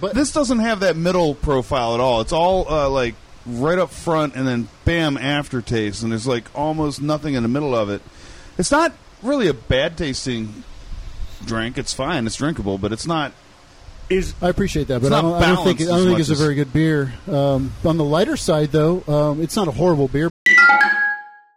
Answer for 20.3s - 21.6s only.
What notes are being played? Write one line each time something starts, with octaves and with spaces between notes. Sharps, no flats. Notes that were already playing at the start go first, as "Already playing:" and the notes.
B6
F6
G#5
G#6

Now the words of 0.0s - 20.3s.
But this doesn't have that middle profile at all. It's all uh, like right up front and then bam aftertaste, and there's like almost nothing in the middle of it. It's not really a bad tasting drink. It's fine. It's drinkable, but it's not. Is I appreciate that, but I don't, I don't think I don't think much it's a very good beer. Um, on the lighter side, though, um, it's not a horrible beer.